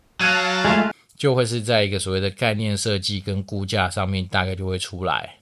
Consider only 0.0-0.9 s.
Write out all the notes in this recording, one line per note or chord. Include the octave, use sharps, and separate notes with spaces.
F#3 F5 A5 F#6 G#6 D#7
G#3 A3 F4